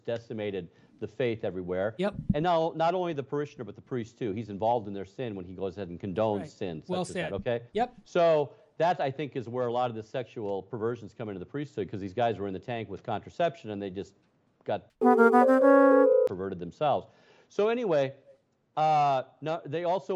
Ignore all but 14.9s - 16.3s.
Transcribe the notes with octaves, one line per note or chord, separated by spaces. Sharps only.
B3 G4 A4
A#3
B3
C5 D5
C4
C#4 B4 C#5
C5
A4 B4
B4